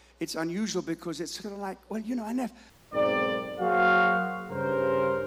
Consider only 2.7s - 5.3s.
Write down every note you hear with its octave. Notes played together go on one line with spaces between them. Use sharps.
B1 G#2 C4 A#4 D5
F#3 A#3 F#4 G#4 C5 F5
G2 C#3 A#4 C5